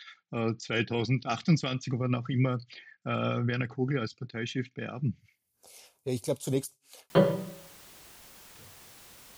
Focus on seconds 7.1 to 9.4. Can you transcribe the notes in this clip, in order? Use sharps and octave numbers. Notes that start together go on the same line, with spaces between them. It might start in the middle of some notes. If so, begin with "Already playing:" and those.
E3 F#3 G3